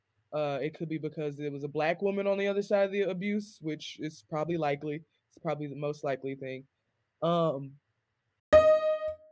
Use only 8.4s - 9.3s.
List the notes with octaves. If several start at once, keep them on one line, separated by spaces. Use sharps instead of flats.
D#5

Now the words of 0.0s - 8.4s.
Uh, it could be because there was a black woman on the other side of the abuse, which is probably likely. It's probably the most likely thing. Um,